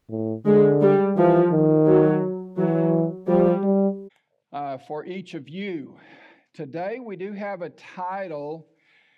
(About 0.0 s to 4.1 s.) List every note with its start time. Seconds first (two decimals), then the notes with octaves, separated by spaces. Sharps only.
0.10 A2
0.46 D3 G#3
0.81 G3
1.16 E3 F3
1.51 D#3
1.87 F#3
2.57 E3 F#3
3.28 F3 G3
3.63 G3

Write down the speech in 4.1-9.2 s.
uh, for each of you. Today, we do have a title,